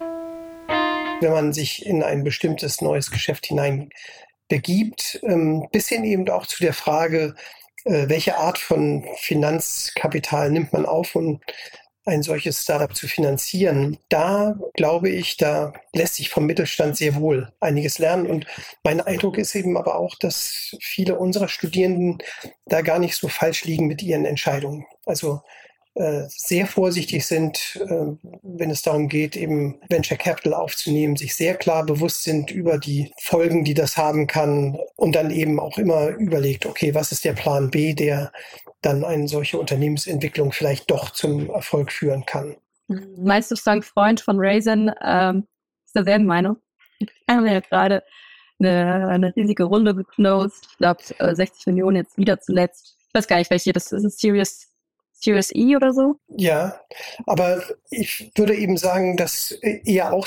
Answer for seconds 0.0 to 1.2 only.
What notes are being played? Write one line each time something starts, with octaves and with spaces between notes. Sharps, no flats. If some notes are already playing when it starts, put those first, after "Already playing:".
Already playing: E4
D#4 F4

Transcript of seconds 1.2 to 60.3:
wenn man sich in ein bestimmtes neues Geschäft hinein begibt, ähm, bis hin eben auch zu der Frage, äh, welche Art von Finanzkapital nimmt man auf und ein solches Startup zu finanzieren. Da glaube ich, da lässt sich vom Mittelstand sehr wohl einiges lernen. Und mein Eindruck ist eben aber auch, dass viele unserer Studierenden da gar nicht so falsch liegen mit ihren Entscheidungen. Also sehr vorsichtig sind, äh, wenn es darum geht, eben Venture Capital aufzunehmen, sich sehr klar bewusst sind über die Folgen, die das haben kann und dann eben auch immer überlegt, okay, was ist der Plan B, der dann eine solche Unternehmensentwicklung vielleicht doch zum Erfolg führen kann. Meinst du, Frank Freund von Raisin ähm, ist derselben Meinung? Wir haben ja gerade eine, eine riesige Runde geclosed. Ich glaube, 60 Millionen jetzt wieder zuletzt. Ich weiß gar nicht, welche das ist. Ein Serious Series E oder so? Ja, aber ich würde eben sagen, dass er auch